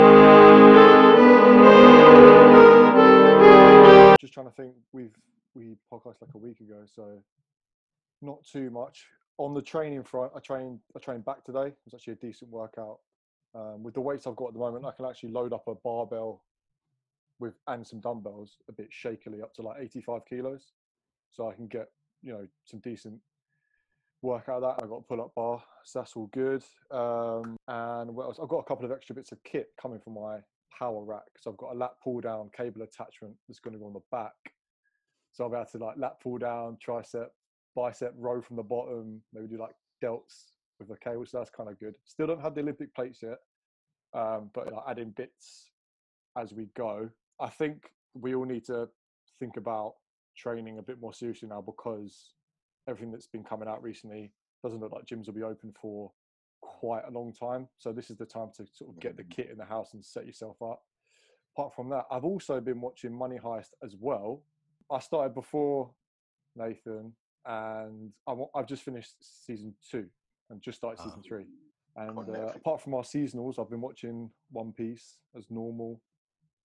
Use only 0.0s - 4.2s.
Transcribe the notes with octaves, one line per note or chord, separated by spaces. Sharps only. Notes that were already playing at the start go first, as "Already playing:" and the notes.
Already playing: D#3 G#3 C4
A4
D#3 G#3 B3 D4 B4
C5
B4
A#4
D#3 G3 C4 A4
G#4
G4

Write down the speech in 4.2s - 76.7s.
Just trying to think. We've we podcast like a week ago, so not too much. On the training front, I trained. I trained back today. It was actually a decent workout. Um, with the weights I've got at the moment, I can actually load up a barbell with and some dumbbells a bit shakily up to like 85 kilos, so I can get you know some decent work out of that. I got a pull up bar, so that's all good. Um, and what else? I've got a couple of extra bits of kit coming from my power rack. So I've got a lat pull down cable attachment that's going to go on the back. So I'll be able to like lat pull down, tricep, bicep row from the bottom, maybe do like delts with the cable. So that's kind of good. Still don't have the Olympic plates yet, um, but like, adding bits as we go. I think we all need to think about training a bit more seriously now because everything that's been coming out recently doesn't look like gyms will be open for quite a long time. So this is the time to sort of get the kit in the house and set yourself up. Apart from that, I've also been watching Money Heist as well. I started before Nathan, and I've just finished season two and just started season Ah. three. And uh, apart from our seasonals, I've been watching One Piece as normal.